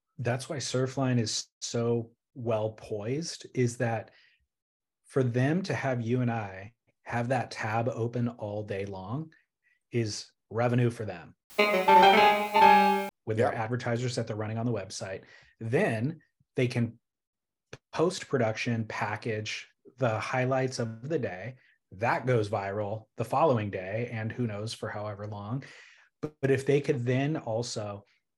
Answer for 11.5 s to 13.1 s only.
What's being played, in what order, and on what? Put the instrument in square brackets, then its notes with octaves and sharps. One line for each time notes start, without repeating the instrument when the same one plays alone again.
[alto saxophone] G#3
F#3
[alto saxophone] G3 [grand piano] A5
[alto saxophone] F#3
[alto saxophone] G3 [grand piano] G5
[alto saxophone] A3
[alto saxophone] G#3 [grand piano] G#5
[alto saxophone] G#3 [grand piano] A5
[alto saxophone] G3 [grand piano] G#5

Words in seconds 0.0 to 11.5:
That's why Surfline is so well poised is that for them to have you and I have that tab open all day long is revenue for them